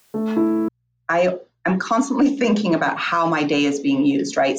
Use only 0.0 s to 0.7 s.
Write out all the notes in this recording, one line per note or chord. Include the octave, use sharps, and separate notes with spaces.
A3
E4